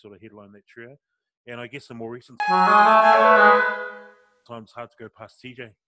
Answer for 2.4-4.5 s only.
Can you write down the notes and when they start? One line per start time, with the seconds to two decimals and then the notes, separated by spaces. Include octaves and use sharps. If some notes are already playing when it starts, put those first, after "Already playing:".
Already playing: G#5
2.50 F#3
2.68 G#3
2.84 A3
3.02 A3 G#5
3.13 C#5
3.19 A3
3.24 B4
3.36 G#3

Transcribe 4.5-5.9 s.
times, hard to go past TJ.